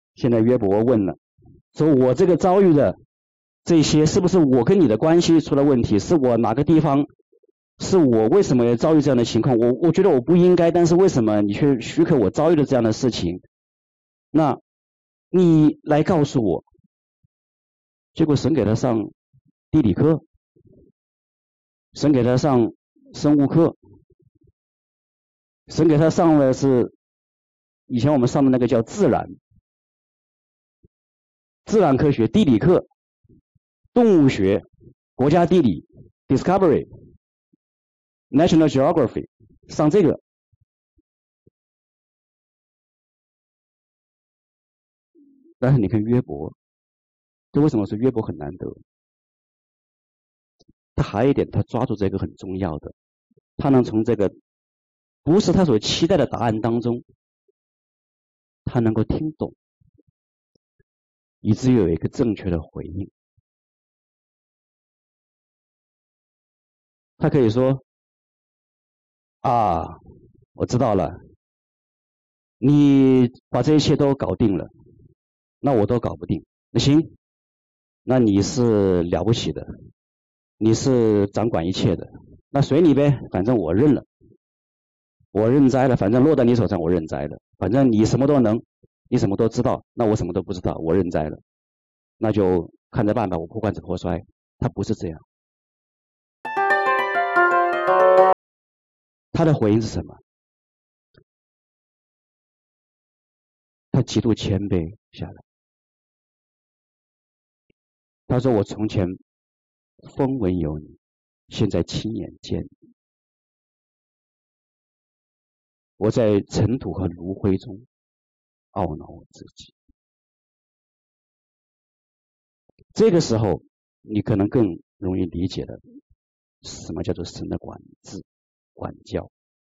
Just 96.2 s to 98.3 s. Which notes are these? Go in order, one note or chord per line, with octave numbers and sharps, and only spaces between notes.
A5
G4
D5
C5
B5
F5
F4
C5
D#5
F#3
A4
F#3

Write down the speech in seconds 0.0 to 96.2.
现在约伯问了，说我这个遭遇的这些，是不是我跟你的关系出了问题？是我哪个地方？是我为什么要遭遇这样的情况？我我觉得我不应该，但是为什么你却许可我遭遇了这样的事情？那，你来告诉我。结果神给他上地理课，神给他上生物课，神给他上的是以前我们上的那个叫自然。自然科学、地理课、动物学、国家地理、Discovery、National Geography，上这个。但是你看约伯，这为什么说约伯很难得？他还有一点，他抓住这个很重要的，他能从这个不是他所期待的答案当中，他能够听懂。以至于有一个正确的回应，他可以说：“啊，我知道了，你把这一切都搞定了，那我都搞不定。那行，那你是了不起的，你是掌管一切的，那随你呗，反正我认了，我认栽了，反正落在你手上，我认栽了，反正你什么都能。”你什么都知道，那我什么都不知道，我认栽了，那就看着办吧，我破罐子破摔。他不是这样，